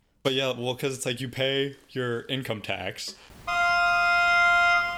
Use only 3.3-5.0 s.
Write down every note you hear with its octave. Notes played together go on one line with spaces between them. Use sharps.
F5 C6 D#6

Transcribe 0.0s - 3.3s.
But yeah, well, because it's like you pay your income tax